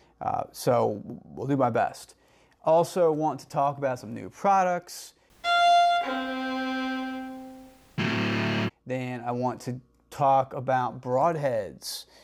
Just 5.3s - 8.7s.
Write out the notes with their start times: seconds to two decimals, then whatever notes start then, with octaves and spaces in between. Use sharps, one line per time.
5.44 F5
6.03 C4
7.99 A2 F#3